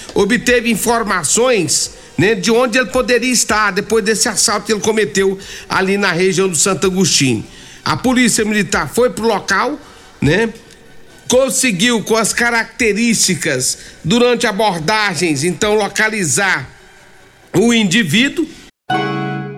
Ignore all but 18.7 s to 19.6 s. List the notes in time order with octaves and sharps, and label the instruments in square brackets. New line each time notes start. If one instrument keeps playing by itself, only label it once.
[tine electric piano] C#3 G3 A3 [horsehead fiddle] E4 G#4 [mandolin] F#5 C#6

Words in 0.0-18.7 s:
obteve informações né, de onde ele poderia estar depois desse assalto que ele cometeu ali na região do Santo Agostinho. A polícia militar foi pro local, né? conseguiu com as características durante abordagens, então localizar o indivíduo,